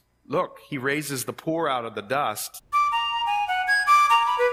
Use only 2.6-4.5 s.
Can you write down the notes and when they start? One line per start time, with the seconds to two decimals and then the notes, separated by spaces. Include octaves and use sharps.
2.73 D6
2.92 A#5
3.26 G#5
3.48 F#5
3.68 G#6
3.87 D6
4.10 A#5
4.26 B5
4.38 B4